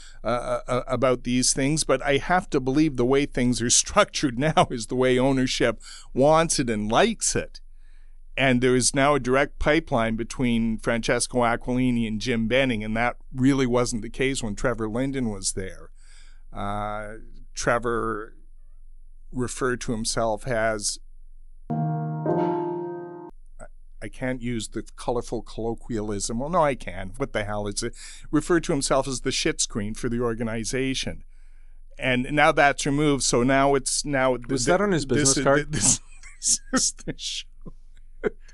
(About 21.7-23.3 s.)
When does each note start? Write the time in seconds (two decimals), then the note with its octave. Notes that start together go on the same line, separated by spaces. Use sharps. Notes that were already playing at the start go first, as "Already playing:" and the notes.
Already playing: D#3 A#3
22.26 F3 D#4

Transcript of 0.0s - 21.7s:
Uh, uh, about these things, but I have to believe the way things are structured now is the way ownership wants it and likes it. And there is now a direct pipeline between Francesco Aquilini and Jim Benning, and that really wasn't the case when Trevor Linden was there. Uh, Trevor referred to himself as